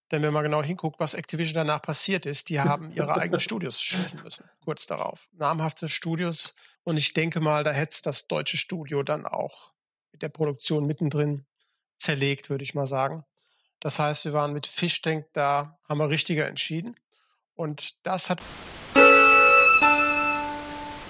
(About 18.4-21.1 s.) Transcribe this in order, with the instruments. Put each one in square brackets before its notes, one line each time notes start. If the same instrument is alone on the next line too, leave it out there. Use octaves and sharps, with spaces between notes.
[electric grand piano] C#4 A4 B4 [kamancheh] E6
[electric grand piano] D4 A5